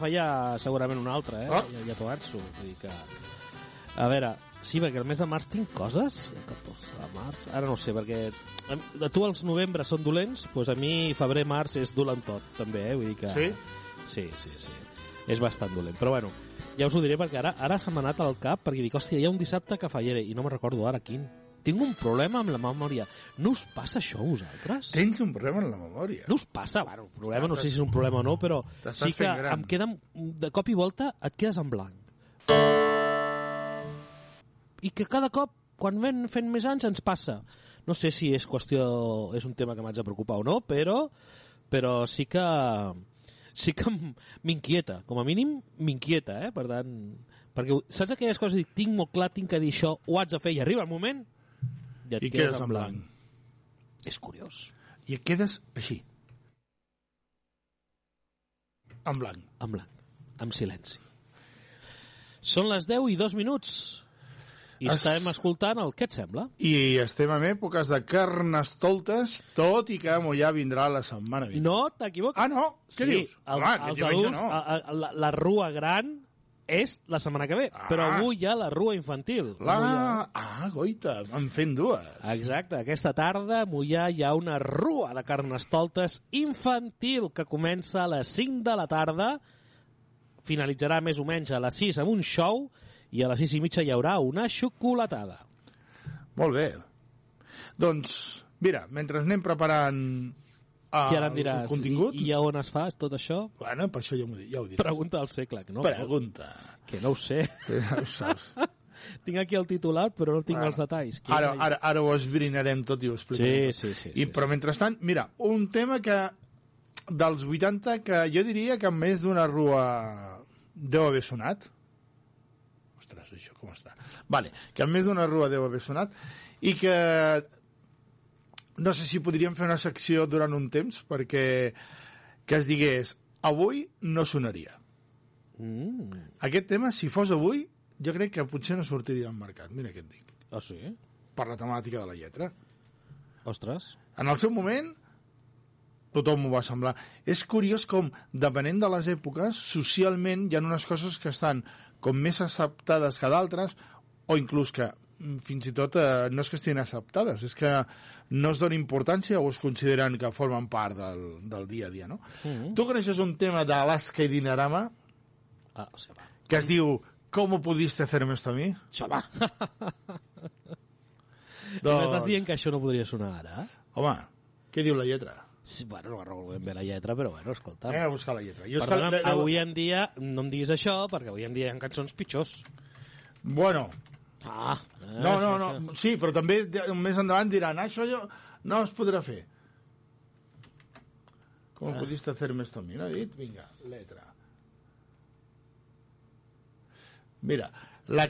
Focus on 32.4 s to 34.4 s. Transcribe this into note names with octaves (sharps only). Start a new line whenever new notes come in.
D3 A3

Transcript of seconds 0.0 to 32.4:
fallar segurament una altra, eh? Oh. Ja, ja t'ho avanço. Vull dir que... A veure, sí, perquè el mes de març tinc coses. El 14 de març, ara no ho sé, perquè a tu els novembre són dolents, doncs a mi febrer, març és dolent tot, també, eh? Vull dir que... Sí? Sí, sí, sí. És bastant dolent. Però bueno, ja us ho diré perquè ara ara se m'ha anat al cap perquè dic, hòstia, hi ha un dissabte que fallaré i no me recordo ara quin. Tinc un problema amb la memòria. No us passa això a vosaltres? Tens un problema en la memòria. No us passa? Bueno, un problema, no sé si és un problema o no, però sí que em queda, de cop i volta et quedes en blanc.